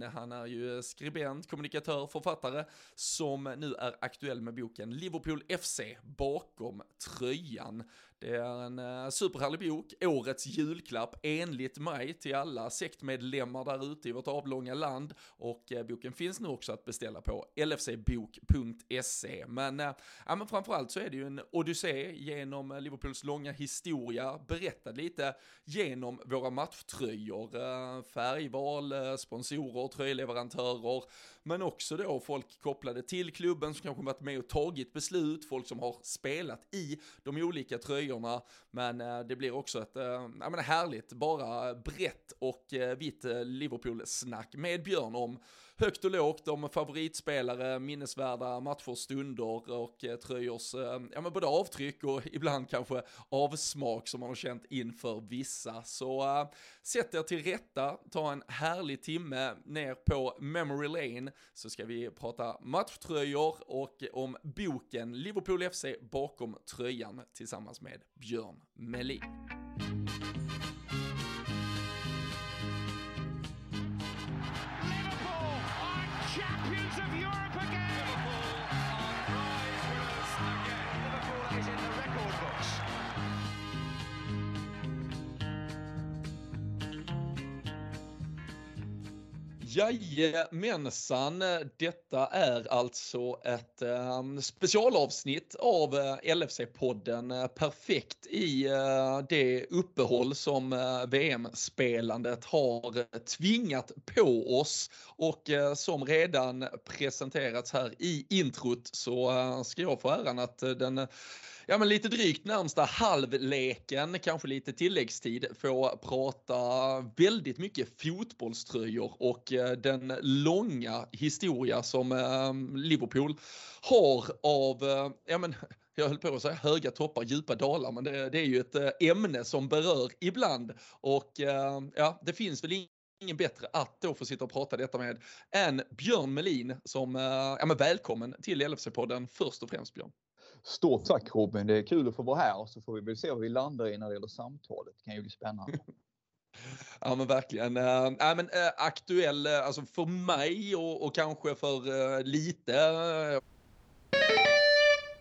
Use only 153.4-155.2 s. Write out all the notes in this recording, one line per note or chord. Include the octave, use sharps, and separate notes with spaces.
C#5
D#5
A4
G5
D5